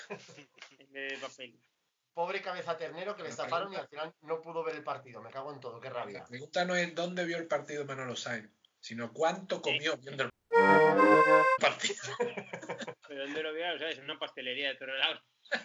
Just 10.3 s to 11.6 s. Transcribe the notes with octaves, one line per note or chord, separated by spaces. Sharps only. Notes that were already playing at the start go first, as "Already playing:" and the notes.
G2 A#4
D#3
G2
G#2 C5
D#3
D#3